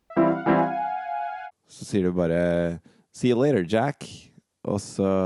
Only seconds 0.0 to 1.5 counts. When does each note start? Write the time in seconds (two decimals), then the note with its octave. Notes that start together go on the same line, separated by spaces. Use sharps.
0.10 E5
0.16 E3 G3 C4 E4 F5
0.31 F#5
0.46 E3 G3 C4 E4 G#5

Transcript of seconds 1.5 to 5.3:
så sier du bare See you later, Jack. Og så,